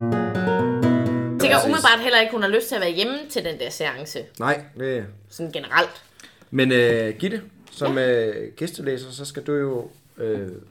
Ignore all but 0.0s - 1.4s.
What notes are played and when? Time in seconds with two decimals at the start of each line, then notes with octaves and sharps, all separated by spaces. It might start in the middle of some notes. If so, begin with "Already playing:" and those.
Already playing: A#2
0.12 F#3 G#4
0.35 F#3
0.47 A#4
0.59 B2
0.82 B2 E4
1.06 B2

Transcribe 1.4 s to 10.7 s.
tænker umiddelbart heller ikke, hun har lyst til at være hjemme til den der seance. Nej, det Sådan generelt. Men uh, Gitte, som ja. uh, gæstelæser, så skal du jo uh,